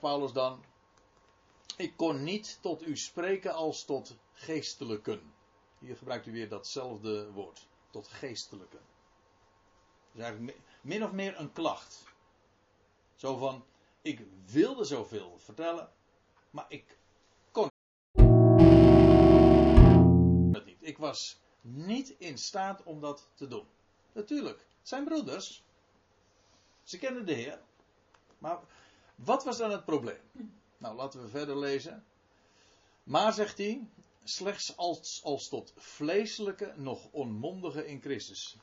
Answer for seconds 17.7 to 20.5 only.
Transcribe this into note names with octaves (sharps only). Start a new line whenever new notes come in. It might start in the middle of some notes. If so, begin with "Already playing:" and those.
A#2 D#3 F3 E4 F#4
C#2 E3
F2 B2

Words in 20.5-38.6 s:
het niet. Ik was niet in staat om dat te doen. Natuurlijk, het zijn broeders. Ze kennen de Heer. Maar wat was dan het probleem? Nou, laten we verder lezen. Maar zegt hij, slechts als, als tot vleeselijke, nog onmondige in Christus.